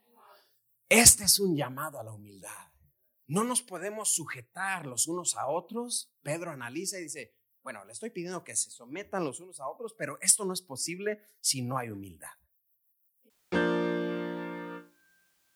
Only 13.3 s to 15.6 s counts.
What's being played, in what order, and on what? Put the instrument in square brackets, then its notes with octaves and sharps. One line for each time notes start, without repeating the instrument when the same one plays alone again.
[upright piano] F3 A#3 D4 G6